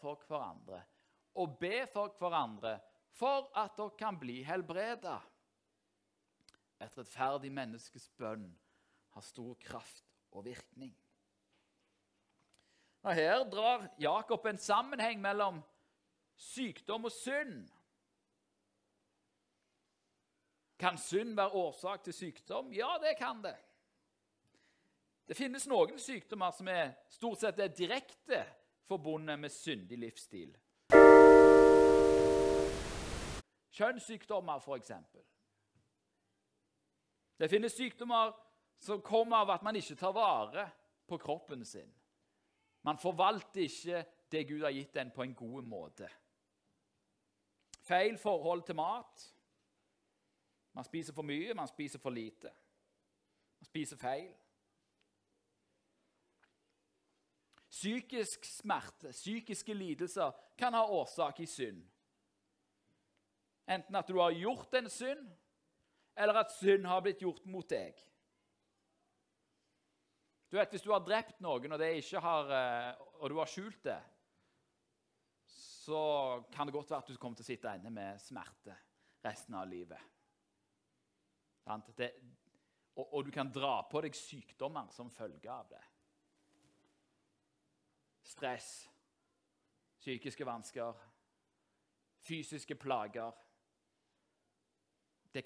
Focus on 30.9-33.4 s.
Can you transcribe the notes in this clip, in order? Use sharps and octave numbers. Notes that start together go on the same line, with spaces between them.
D#4 G4 A#4 D5 E5